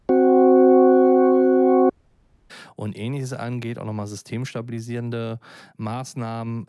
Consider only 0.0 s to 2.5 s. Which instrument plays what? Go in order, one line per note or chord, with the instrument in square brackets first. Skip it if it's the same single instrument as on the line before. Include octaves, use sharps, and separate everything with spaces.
[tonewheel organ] C4 F#4